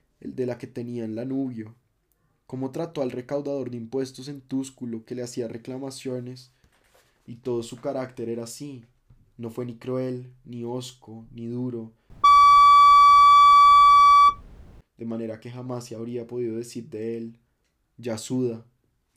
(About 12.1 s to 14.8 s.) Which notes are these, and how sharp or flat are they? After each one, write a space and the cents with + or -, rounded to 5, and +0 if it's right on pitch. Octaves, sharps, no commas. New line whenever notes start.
D6 -35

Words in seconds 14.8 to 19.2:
de manera que jamás se habría podido decir de él, ya suda,